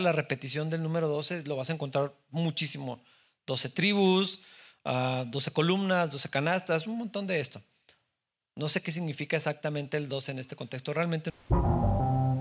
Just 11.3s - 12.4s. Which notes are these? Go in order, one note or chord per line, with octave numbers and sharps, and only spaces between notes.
G#1 C#2 C#3 F3
F1 E2 A#2
G1 G2
C3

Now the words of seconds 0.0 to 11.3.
la repetición del número 12, lo vas a encontrar muchísimo 12 tribus, 12 ah, columnas, 12 canastas, un montón de esto. No sé qué significa exactamente el 12 en este contexto, realmente